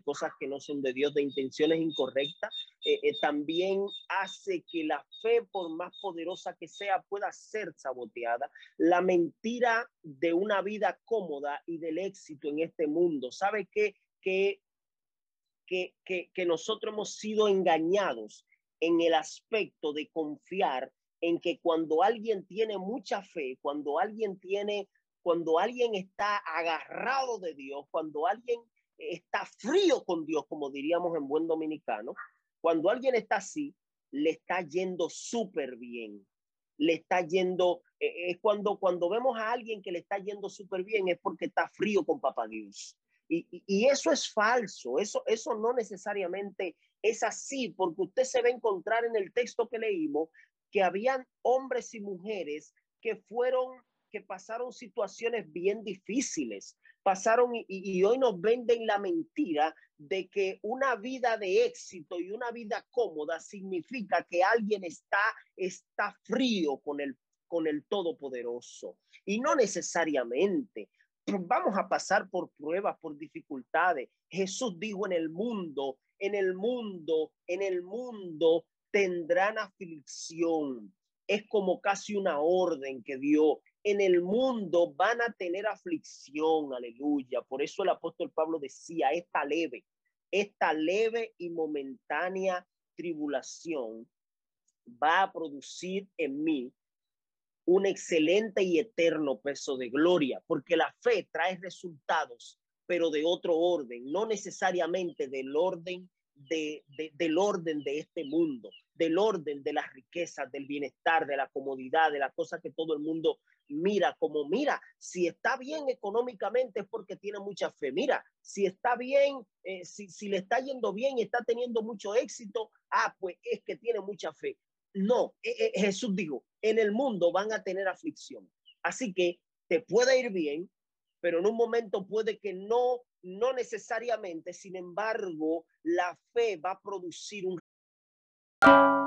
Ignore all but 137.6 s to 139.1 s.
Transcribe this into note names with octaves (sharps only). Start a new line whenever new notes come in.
C#4 E5 G5 B5 D6 F6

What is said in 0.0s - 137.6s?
cosas que no son de Dios, de intenciones incorrectas, eh, eh, también hace que la fe, por más poderosa que sea, pueda ser saboteada. La mentira de una vida cómoda y del éxito en este mundo. ¿Sabe qué? Que, que, que, que nosotros hemos sido engañados en el aspecto de confiar en que cuando alguien tiene mucha fe, cuando alguien tiene, cuando alguien está agarrado de Dios, cuando alguien está frío con Dios, como diríamos en buen dominicano, cuando alguien está así, le está yendo súper bien. Le está yendo, eh, es cuando, cuando vemos a alguien que le está yendo súper bien, es porque está frío con papá Dios. Y, y, eso es falso, eso, eso no necesariamente es así, porque usted se va a encontrar en el texto que leímos que habían hombres y mujeres que fueron, que pasaron situaciones bien difíciles, pasaron y, hoy nos venden la mentira de que una vida de éxito y una vida cómoda significa que alguien está, está frío con el con el Todopoderoso. Y no necesariamente vamos a pasar por pruebas, por dificultades. Jesús dijo en el mundo, en el mundo, en el mundo tendrán aflicción. Es como casi una orden que dio. En el mundo van a tener aflicción, aleluya. Por eso el apóstol Pablo decía, esta leve, esta leve y momentánea tribulación va a producir en mí un excelente y eterno peso de gloria, porque la fe trae resultados, pero de otro orden, no necesariamente del orden de, del orden de este mundo, del orden de las riquezas, del bienestar, de la comodidad, de las cosas que todo el mundo mira como mira, si está bien económicamente es porque tiene mucha fe. Mira, si está bien, eh, si, le está yendo bien y está teniendo mucho éxito, ah, pues es que tiene mucha fe. No, eh, eh, Jesús dijo, en el mundo van a tener aflicción. Así que te puede ir bien, pero en un momento puede que no, no necesariamente. Sin embargo, la fe va a producir un